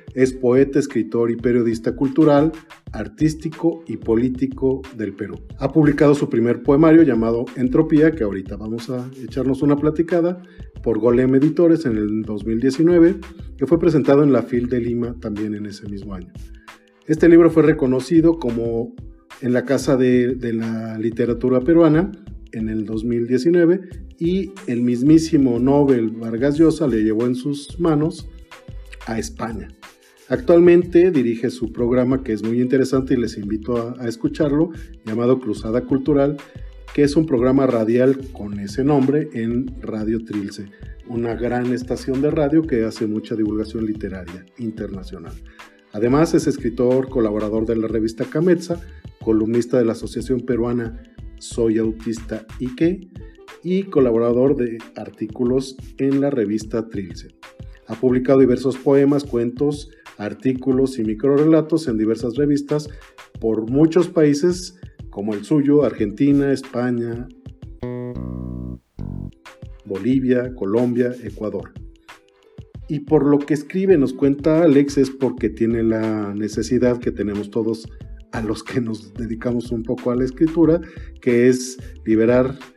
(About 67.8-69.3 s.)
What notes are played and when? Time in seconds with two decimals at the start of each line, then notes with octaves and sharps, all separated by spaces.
67.83 B2
68.15 B1
68.99 F#1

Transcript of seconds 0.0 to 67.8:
es poeta, escritor y periodista cultural, artístico y político del Perú. Ha publicado su primer poemario llamado Entropía, que ahorita vamos a echarnos una platicada, por Golem Editores en el 2019, que fue presentado en la FIL de Lima también en ese mismo año. Este libro fue reconocido como en la Casa de, de la Literatura Peruana en el 2019 y el mismísimo Nobel Vargas Llosa le llevó en sus manos a España. Actualmente dirige su programa que es muy interesante y les invito a, a, escucharlo, llamado Cruzada Cultural, que es un programa radial con ese nombre en Radio Trilce, una gran estación de radio que hace mucha divulgación literaria internacional. Además es escritor, colaborador de la revista Cametza, columnista de la Asociación Peruana Soy Autista qué, y colaborador de artículos en la revista Trilce. Ha publicado diversos poemas, cuentos, artículos y microrelatos en diversas revistas por muchos países como el suyo, Argentina, España,